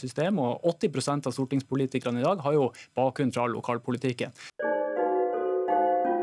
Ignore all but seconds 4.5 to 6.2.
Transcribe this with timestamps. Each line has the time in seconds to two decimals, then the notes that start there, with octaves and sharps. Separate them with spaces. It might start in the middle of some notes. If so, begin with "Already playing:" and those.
4.59 D#4 G#4 C5 D5
4.96 D#4 F#4 B4 F5
5.33 F#4 A4 C5
5.68 D#4 G4 C5 F5
6.05 C#4 F4